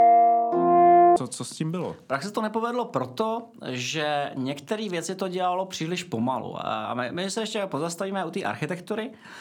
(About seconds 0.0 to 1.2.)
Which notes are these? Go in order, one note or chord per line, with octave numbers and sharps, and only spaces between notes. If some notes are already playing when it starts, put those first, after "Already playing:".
Already playing: A#3 E4
F3 C4 F4